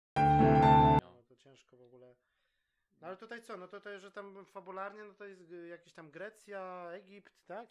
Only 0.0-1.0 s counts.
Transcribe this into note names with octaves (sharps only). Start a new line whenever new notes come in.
D2 G5
C3 E3 A3
G5
D2 A5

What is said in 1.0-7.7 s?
No. No to ciężko w ogóle. No ale tutaj co, no to, to że tam fabularnie, no to jest y, jakieś tam Grecja, Egipt, tak?